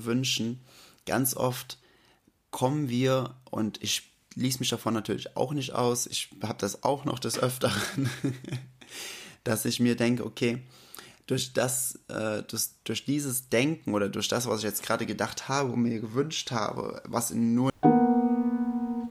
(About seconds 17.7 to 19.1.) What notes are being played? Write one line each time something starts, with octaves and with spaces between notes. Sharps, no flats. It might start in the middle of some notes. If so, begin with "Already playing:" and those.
A#3 B3 A#4 F#5